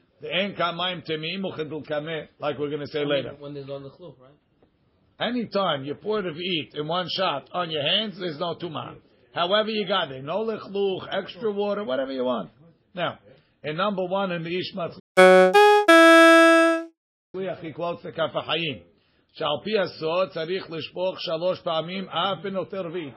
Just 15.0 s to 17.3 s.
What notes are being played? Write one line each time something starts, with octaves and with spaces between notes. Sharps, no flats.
F#3
G#4
E4